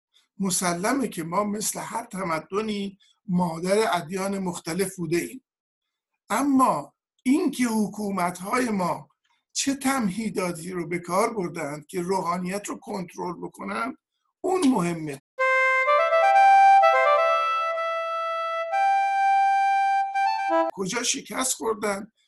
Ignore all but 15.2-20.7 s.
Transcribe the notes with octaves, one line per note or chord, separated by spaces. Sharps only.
C5
D5
E5
E5
G5
G5
E5
C5
D5
E5
E5
G5
G5
A5
G5
E4